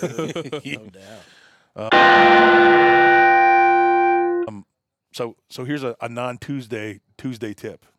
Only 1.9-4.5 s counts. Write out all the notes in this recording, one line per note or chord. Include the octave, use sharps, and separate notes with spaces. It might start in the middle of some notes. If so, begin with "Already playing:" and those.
F4 B4 D#5 G5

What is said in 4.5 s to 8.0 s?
So so here's a, a non Tuesday Tuesday tip.